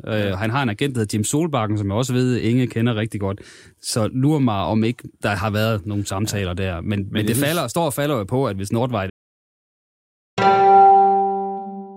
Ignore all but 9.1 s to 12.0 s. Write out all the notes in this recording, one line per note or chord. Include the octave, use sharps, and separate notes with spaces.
G3 D5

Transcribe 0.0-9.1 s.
Øh, han har en agent, der hedder Jim Solbakken, som jeg også ved, Inge kender rigtig godt. Så lurer mig, om ikke der har været nogle samtaler der. Men, men, men jeg det synes- falder, står og falder jo på, at hvis Nordvejt